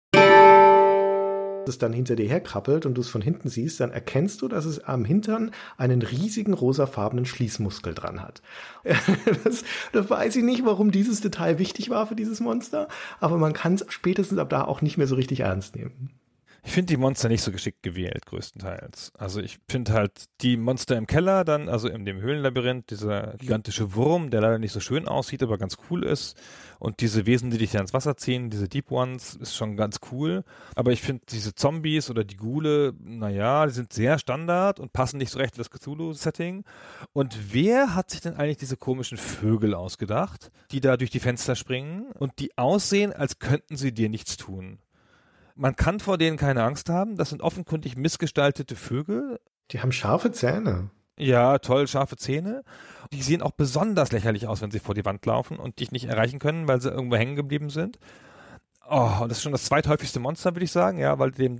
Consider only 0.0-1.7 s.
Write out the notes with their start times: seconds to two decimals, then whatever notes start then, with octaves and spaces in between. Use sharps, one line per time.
0.14 G3 A4